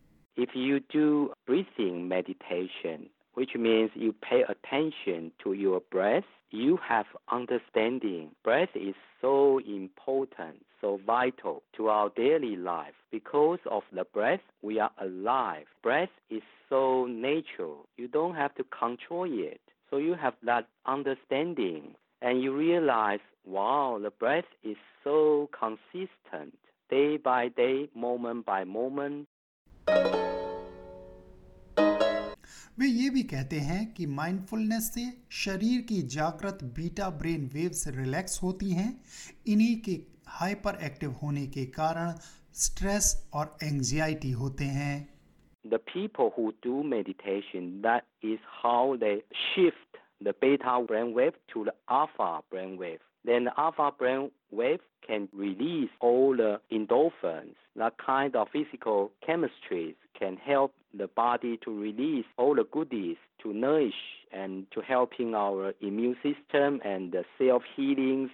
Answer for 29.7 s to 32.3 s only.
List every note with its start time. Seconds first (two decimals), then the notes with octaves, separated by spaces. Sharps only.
29.87 F#3 D#5
29.92 C#4 C#5
30.05 B4
30.12 A4 C#5
31.77 G#3 D#4 B4 D#5
32.00 C#5 E5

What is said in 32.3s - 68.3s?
वे ये भी कहते हैं कि mindfulness से शरीर की जागृत beta brain waves relax होती हैं। इन्हीं के हाइपर एक्टिव होने के कारण स्ट्रेस और एंजाइटी होते हैं। The people who do meditation that is how they shift the beta brain wave to the alpha brain wave then the alpha brain wave can release all the endorphins That kind of physical chemistry can help the body to release all the goodies to nourish and to helping our immune system and the self-healing